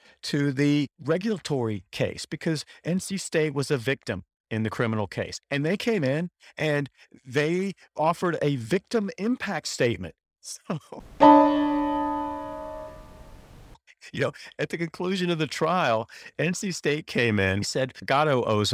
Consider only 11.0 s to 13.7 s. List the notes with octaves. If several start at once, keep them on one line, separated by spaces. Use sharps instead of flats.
D4 C#5 D#5 A5 B5